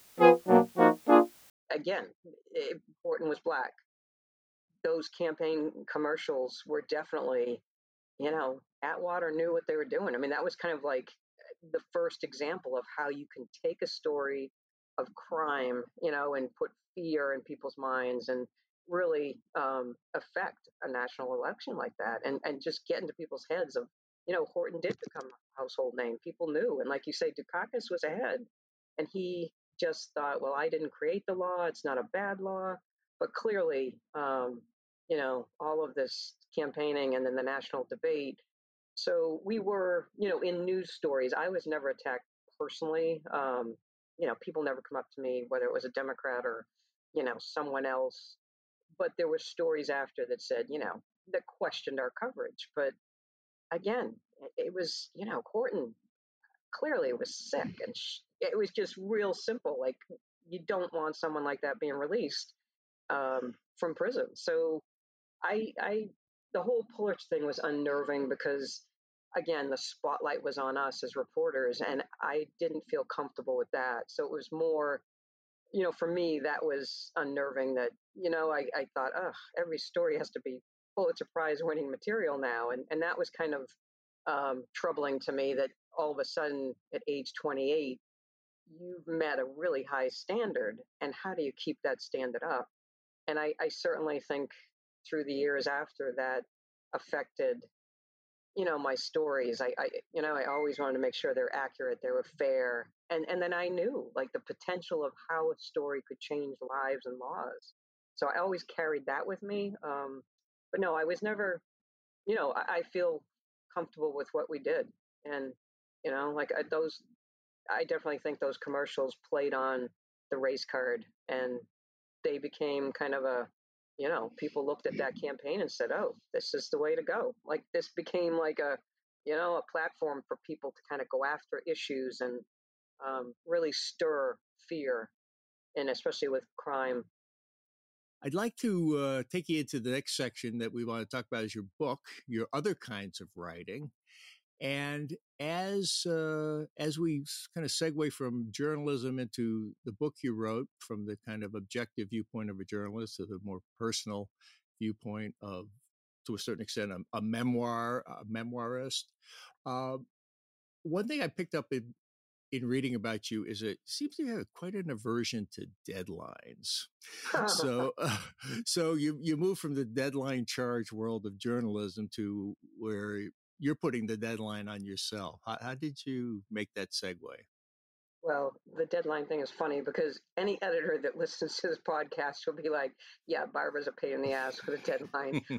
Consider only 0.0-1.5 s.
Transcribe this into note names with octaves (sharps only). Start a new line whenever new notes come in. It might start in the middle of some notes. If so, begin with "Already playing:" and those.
F3 B3 F4 G#4 B4
B2 F#3 A#3 D4
F3 A#3 D#4 F#4
A#3 D4 F4 G#4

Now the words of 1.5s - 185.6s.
again, it, Horton was black. Those campaign commercials were definitely, you know, Atwater knew what they were doing. I mean, that was kind of like eh, the first example of how you can take a story of crime, you know, and put fear in people's minds and really um, affect a national election like that and, and just get into people's heads of, you know, Horton did become a household name. People knew. And like you say, Dukakis was ahead. And he just thought, well, I didn't create the law. It's not a bad law. But clearly, um, you know, all of this campaigning and then the national debate. So we were, you know, in news stories. I was never attacked personally. Um, you know, people never come up to me, whether it was a Democrat or, you know, someone else but there were stories after that said, you know, that questioned our coverage. But again, it was, you know, Horton clearly was sick, and it was just real simple. Like you don't want someone like that being released um, from prison. So I, I, the whole Pulitzer thing was unnerving because again the spotlight was on us as reporters and i didn't feel comfortable with that so it was more you know, for me, that was unnerving that, you know, I, I thought, oh, every story has to be Pulitzer Prize winning material now. And, and that was kind of um, troubling to me that all of a sudden at age 28, you've met a really high standard. And how do you keep that standard up? And I, I certainly think through the years after that affected you know my stories I, I you know i always wanted to make sure they're accurate they were fair and and then i knew like the potential of how a story could change lives and laws. So i always carried that with me um, but no i was never you know I, I, feel comfortable with what we did and you know like I, those i definitely think those commercials played on the race card and they became kind of a you know, people looked at that campaign and said, "Oh, this is the way to go." Like this became like a, you know, a platform for people to kind of go after issues and um, really stir fear, and especially with crime. I'd like to uh, take you into the next section that we want to talk about is your book, your other kinds of writing, and as uh, as we kind of segue from journalism into the book you wrote, from the kind of objective viewpoint of a journalist to the more personal viewpoint of, to a certain extent, a, a memoir, a memoirist. Uh, one thing I picked up in in reading about you is it seems you have quite an aversion to deadlines. so, uh, so you you move from the deadline charged world of journalism to where you're putting the deadline on yourself. How, how did you make that segue? Well, the deadline thing is funny because any editor that listens to this podcast will be like, yeah, Barbara's a pain in the ass with a deadline.